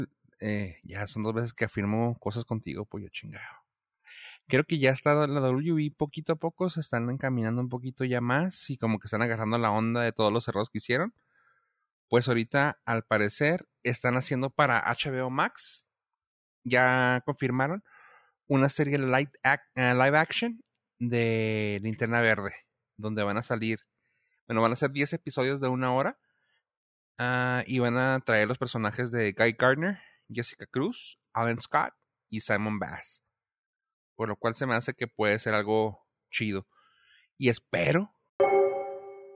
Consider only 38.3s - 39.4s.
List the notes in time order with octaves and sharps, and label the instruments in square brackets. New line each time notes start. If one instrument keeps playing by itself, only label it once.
[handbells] G4 [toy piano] C#5 G5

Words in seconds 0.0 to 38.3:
eh, ya son dos veces que afirmo cosas contigo, pollo chingado. Creo que ya está la WB poquito a poco, se están encaminando un poquito ya más y como que están agarrando la onda de todos los errores que hicieron. Pues ahorita, al parecer, están haciendo para HBO Max. Ya confirmaron una serie eh, live action de Linterna Verde, donde van a salir, bueno, van a ser 10 episodios de una hora uh, y van a traer los personajes de Guy Gardner, Jessica Cruz, Alan Scott y Simon Bass. Por lo cual se me hace que puede ser algo chido. Y espero,